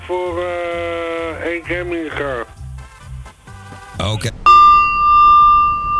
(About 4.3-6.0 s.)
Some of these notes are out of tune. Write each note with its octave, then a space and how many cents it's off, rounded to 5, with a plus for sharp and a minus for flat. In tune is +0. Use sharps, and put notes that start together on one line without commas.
D6 +25